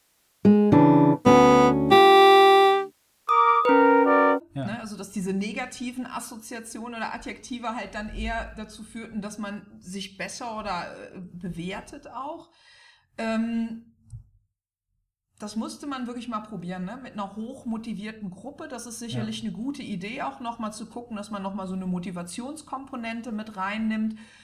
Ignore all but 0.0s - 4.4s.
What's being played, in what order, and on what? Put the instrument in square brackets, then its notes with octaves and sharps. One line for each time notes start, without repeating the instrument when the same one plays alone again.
[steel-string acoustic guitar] G#3
C#3 E3 D4
[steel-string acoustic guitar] D2 C#4 [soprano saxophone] B3
[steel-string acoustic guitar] F4 [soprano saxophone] G4
[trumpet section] A#4 D6 [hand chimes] D#6
[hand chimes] C#4 B4 [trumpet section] A#4
[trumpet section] F#4 A#4 D5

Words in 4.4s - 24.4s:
Ja. Ne? Also dass diese negativen Assoziationen oder Adjektive halt dann eher dazu führten, dass man sich besser oder äh, bewertet auch. Ähm, das musste man wirklich mal probieren, ne? mit einer hochmotivierten Gruppe. Das ist sicherlich ja. eine gute Idee, auch nochmal zu gucken, dass man nochmal so eine Motivationskomponente mit reinnimmt,